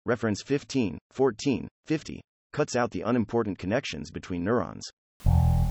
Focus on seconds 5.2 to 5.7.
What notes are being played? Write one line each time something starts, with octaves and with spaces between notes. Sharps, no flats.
E1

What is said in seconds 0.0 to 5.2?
Reference 15, 14, 50. Cuts out the unimportant connections between neurons.